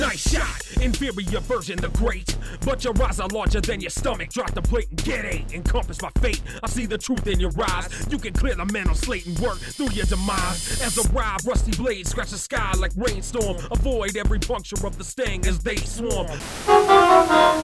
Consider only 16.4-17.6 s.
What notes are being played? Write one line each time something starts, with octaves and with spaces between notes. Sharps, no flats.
F#4 G#4
F4 G4
F4
E4 F#4
D#4 F4